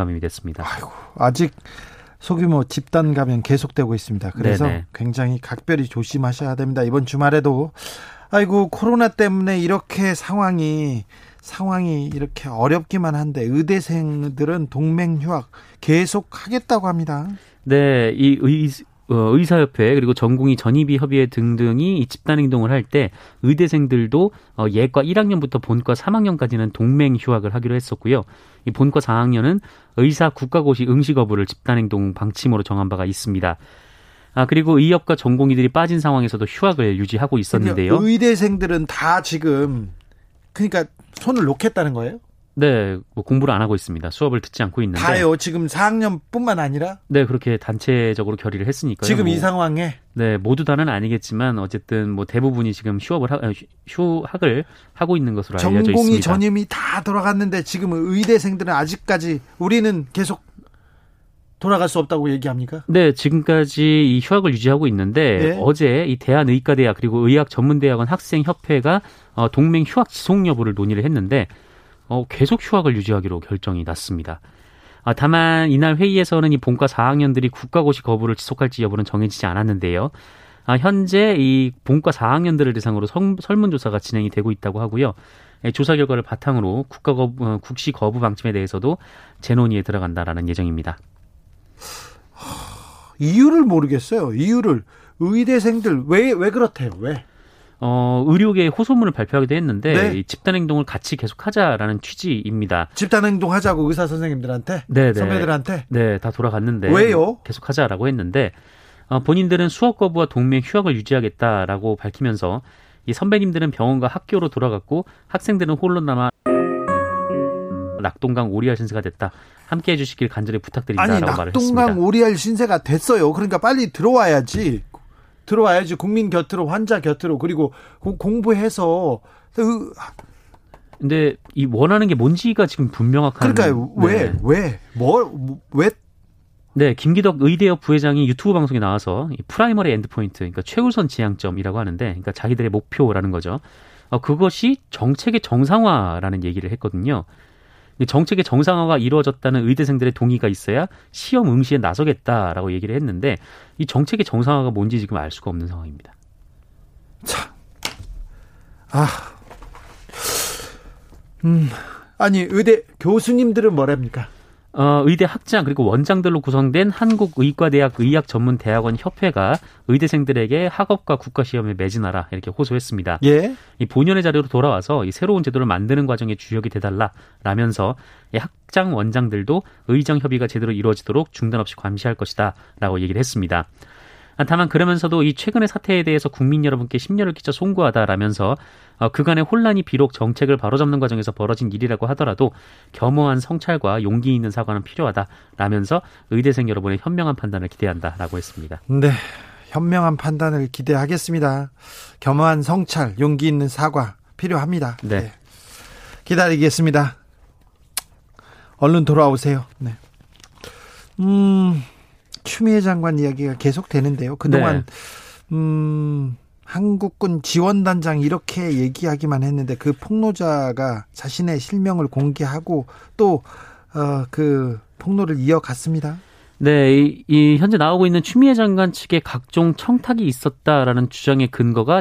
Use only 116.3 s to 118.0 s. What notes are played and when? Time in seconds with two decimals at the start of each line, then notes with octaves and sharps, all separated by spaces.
116.46 C3 F3 D#5
116.88 F#2 C#5
117.30 C#3 F#3
117.71 F#2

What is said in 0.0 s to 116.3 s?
감염이 됐습니다. 아이고, 아직 소규모 집단 감염 계속되고 있습니다. 그래서 네네. 굉장히 각별히 조심하셔야 됩니다. 이번 주말에도 아이고 코로나 때문에 이렇게 상황이 상황이 이렇게 어렵기만 한데 의대생들은 동맹 휴학 계속 하겠다고 합니다. 네, 이 의, 어, 의사협회 그리고 전공의 전입의 협의회 등등이 이 집단 행동을 할때 의대생들도 어, 예과 1학년부터 본과 3학년까지는 동맹 휴학을 하기로 했었고요. 이 본과 4학년은 의사 국가고시 응시 거부를 집단 행동 방침으로 정한 바가 있습니다. 아 그리고 의협과 전공의들이 빠진 상황에서도 휴학을 유지하고 있었는데요. 의대생들은 다 지금 그러니까 손을 놓겠다는 거예요? 네, 뭐 공부를 안 하고 있습니다. 수업을 듣지 않고 있는데. 다요. 지금 4학년뿐만 아니라? 네, 그렇게 단체적으로 결의를 했으니까요. 지금 뭐, 이 상황에? 네, 모두 다는 아니겠지만 어쨌든 뭐 대부분이 지금 휴업을 하, 휴학을 하고 있는 것으로 알려져 있습니다. 전공이 전임이 다 돌아갔는데 지금 의대생들은 아직까지 우리는 계속 돌아갈 수 없다고 얘기합니까? 네, 지금까지 이 휴학을 유지하고 있는데 네. 어제 이 대한의과대학 그리고 의학전문대학원 학생협회가 어, 동맹 휴학 지속 여부를 논의를 했는데 어, 계속 휴학을 유지하기로 결정이 났습니다. 아, 다만 이날 회의에서는 이 본과 4학년들이 국가고시 거부를 지속할지 여부는 정해지지 않았는데요. 아, 현재 이 본과 4학년들을 대상으로 성, 설문조사가 진행이 되고 있다고 하고요. 예, 조사 결과를 바탕으로 국가 거부, 어, 국시 거부 방침에 대해서도 재논의에 들어간다라는 예정입니다. 이유를 모르겠어요. 이유를 의대생들 왜왜 그렇대요? 왜? 어, 의료계에 호소문을 발표하기도 했는데 네. 집단 행동을 같이 계속하자라는 취지입니다. 집단 행동하자고 의사 선생님들한테, 네네. 네. 선배들한테, 네, 다 돌아갔는데 왜요? 계속하자라고 했는데 어, 본인들은 수업 거부와 동맹 휴학을 유지하겠다라고 밝히면서 이 선배님들은 병원과 학교로 돌아갔고 학생들은 홀로 남아